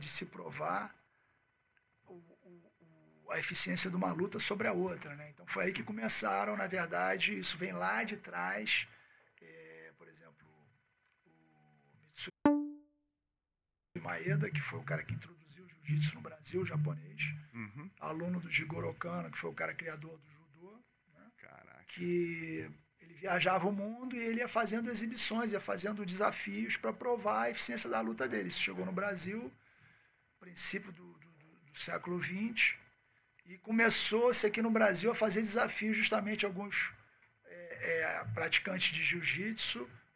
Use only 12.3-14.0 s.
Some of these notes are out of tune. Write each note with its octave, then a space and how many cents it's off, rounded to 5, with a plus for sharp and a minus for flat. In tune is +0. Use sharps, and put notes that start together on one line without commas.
D4 +0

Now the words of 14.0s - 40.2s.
Mitsui Maeda, que foi o cara que introduziu o jiu-jitsu no Brasil, japonês, Uhum. aluno do Jigoro Kano, que foi o cara criador do judô, Caraca. que ele viajava o mundo e ele ia fazendo exibições, ia fazendo desafios para provar a eficiência da luta dele. Isso chegou no Brasil, princípio do, do- do- do século XX, e começou-se aqui no Brasil a fazer desafios justamente alguns é, é, praticantes de jiu-jitsu,